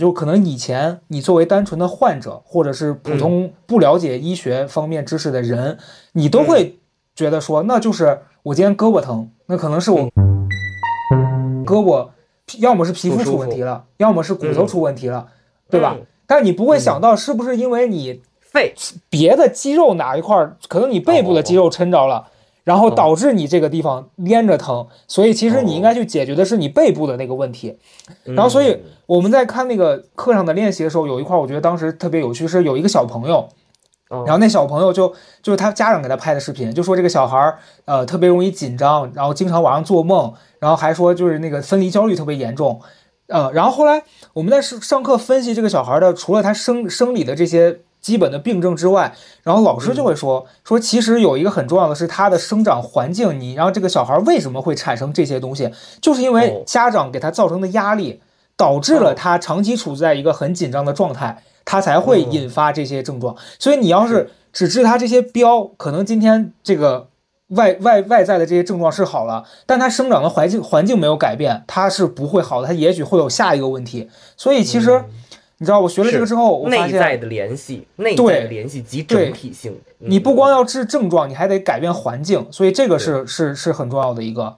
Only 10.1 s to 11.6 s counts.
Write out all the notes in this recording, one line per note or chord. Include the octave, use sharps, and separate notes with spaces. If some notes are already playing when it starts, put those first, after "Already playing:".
G2
B6
A#5
C3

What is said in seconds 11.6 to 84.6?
胳膊要么是皮肤出问题了，要么是骨头嗯出问题了，对吧？嗯？但你不会想到是不是因为你肺别的肌肉哪一块儿，可能你背部的肌肉抻着了，然后导致你这个地方连着疼，所以其实你应该去解决的是你背部的那个问题。然后，所以嗯我们在看那个课上的练习的时候，有一块儿我觉得当时特别有趣，是有一个小朋友，哦。然后那小朋友就就是他家长给他拍的视频，就说这个小孩儿呃特别容易紧张，然后经常晚上做梦，然后还说就是那个分离焦虑特别严重，呃，然后后来我们在上上课分析这个小孩的，除了他生生理的这些基本的病症之外，然后老师就会说、说其实有一个很重要的是他的生长环境，你然后这个小孩为什么会产生这些东西，就是因为哦。家长给他造成的压力，导致了哦。他长期处在一个很紧张的状态。他才会哦引发这些症状，所以你要是是。只治他这些标，可能今天这个外外外在的这些症状是好了，但他生长的环境环境没有改变，他是不会好的，他也许会有下一个问题。所以其实、你知道，我学了这个之后，我发现内在的联系，内在的联系及整体性。你不嗯光要治症状，你还得改变环境，所以这个是是是很重要的一个